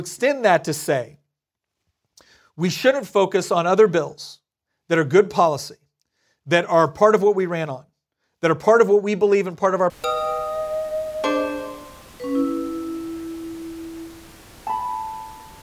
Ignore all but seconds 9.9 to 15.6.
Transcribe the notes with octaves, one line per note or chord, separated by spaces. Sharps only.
B4 D#5 G5 D#6
D4 G#4 C5 D6
C#4 B4
E4
A5 B5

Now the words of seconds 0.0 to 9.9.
extend that to say, we shouldn't focus on other bills that are good policy, that are part of what we ran on, that are part of what we believe and part of our